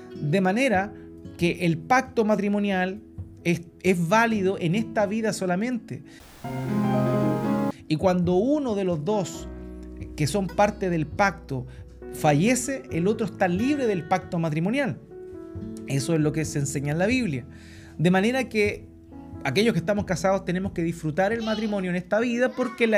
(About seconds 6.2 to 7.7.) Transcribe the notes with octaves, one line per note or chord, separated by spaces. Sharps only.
C3 F5
F3 G#3
C3 G5
D#5
F3 G#3
G#4
D#3
G#3 C#4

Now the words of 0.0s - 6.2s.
De manera que el pacto matrimonial es, válido en esta vida solamente.